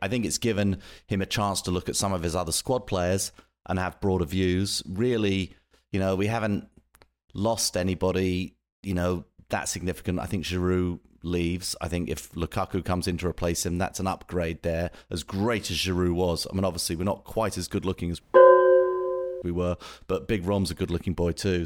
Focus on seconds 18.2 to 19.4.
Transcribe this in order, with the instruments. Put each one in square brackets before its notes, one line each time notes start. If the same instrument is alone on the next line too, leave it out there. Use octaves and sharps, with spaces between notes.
[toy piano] F#4 C5 C#5